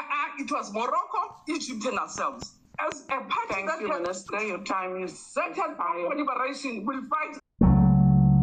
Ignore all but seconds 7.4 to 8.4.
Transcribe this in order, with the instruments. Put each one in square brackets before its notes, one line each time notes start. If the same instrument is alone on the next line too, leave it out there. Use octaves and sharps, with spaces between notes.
[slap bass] C#2 F#3 A3